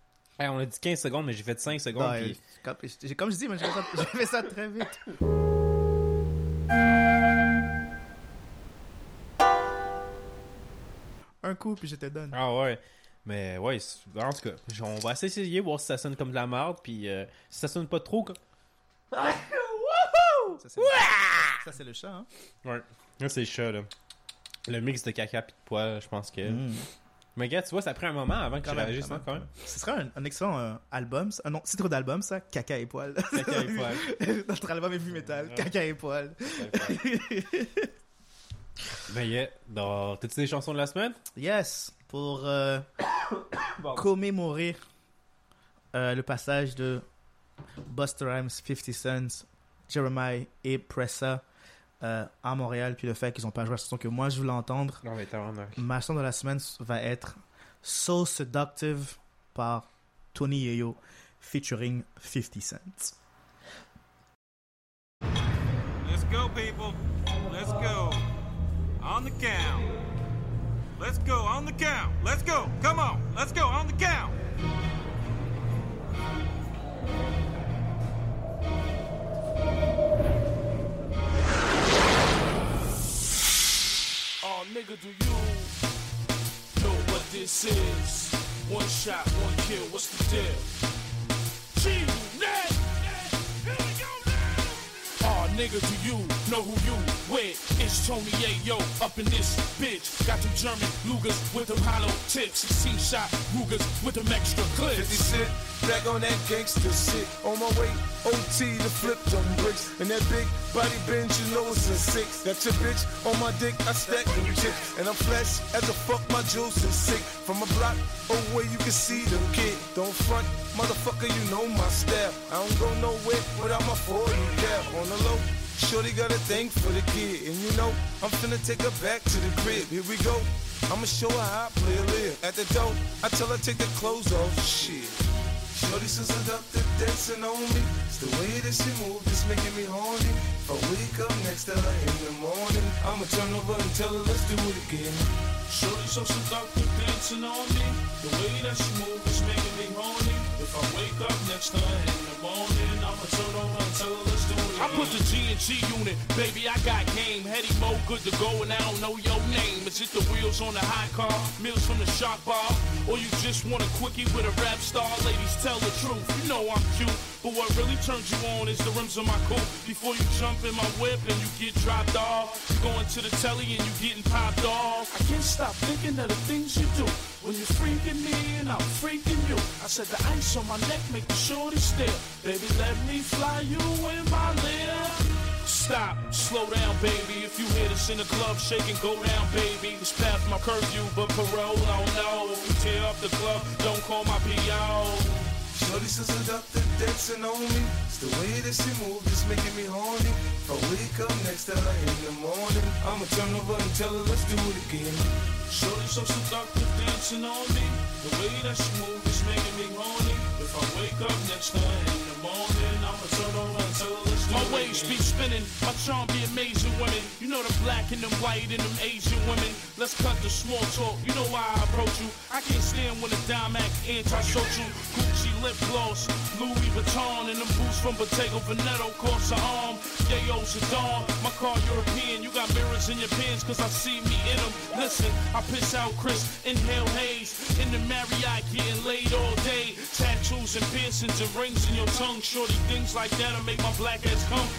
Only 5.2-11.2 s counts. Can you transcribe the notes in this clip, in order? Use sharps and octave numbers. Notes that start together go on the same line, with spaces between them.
D#2 G#4
A#3 F5 G5
F4 G4 B4